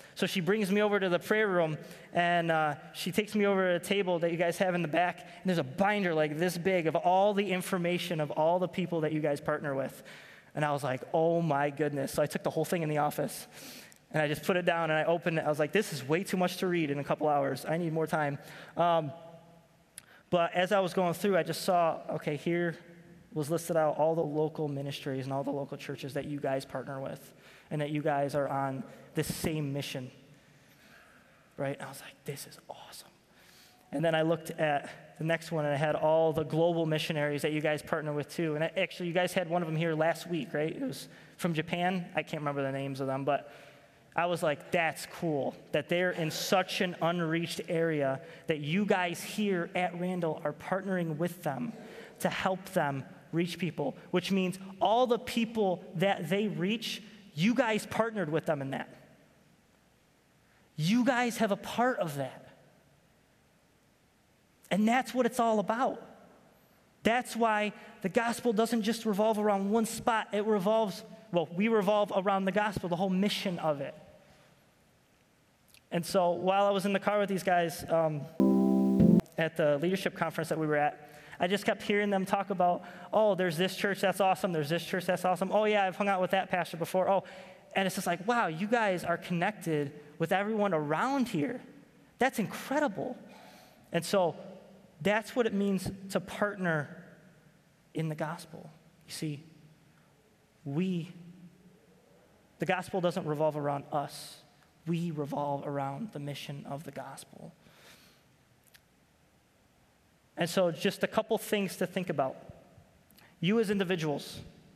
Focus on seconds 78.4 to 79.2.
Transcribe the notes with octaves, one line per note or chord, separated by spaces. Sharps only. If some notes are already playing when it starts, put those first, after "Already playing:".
Already playing: G3 C4 E4
D3 F3 A3